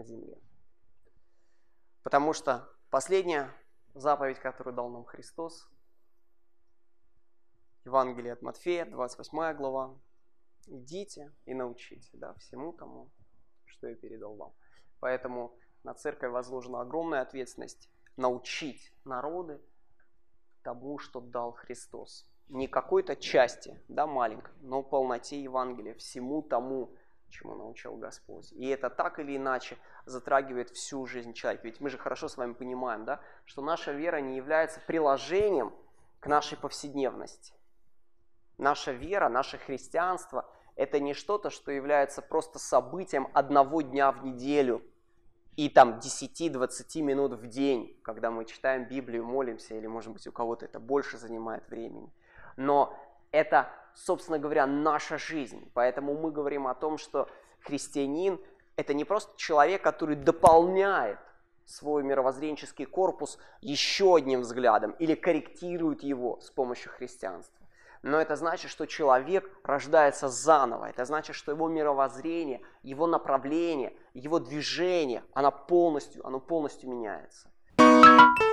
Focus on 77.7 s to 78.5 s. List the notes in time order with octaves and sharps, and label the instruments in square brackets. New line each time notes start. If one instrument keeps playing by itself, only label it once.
[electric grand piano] B3 D#4 C#6
[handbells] E6 G#6
B5 F6
[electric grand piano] A4 E7